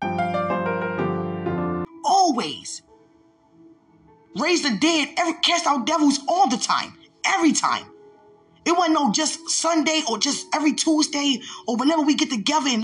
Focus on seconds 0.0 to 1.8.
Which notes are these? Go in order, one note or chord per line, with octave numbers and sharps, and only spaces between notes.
G2 F3 G5
F5
D5
G2 F3 C5
A#4
A#4
G2 D3 F3 G4
F2 D3 F3 F4
D4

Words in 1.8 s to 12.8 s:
Always raise the dead, every cast out devils all the time, every time. It wasn't no just Sunday or just every Tuesday or whenever we get together and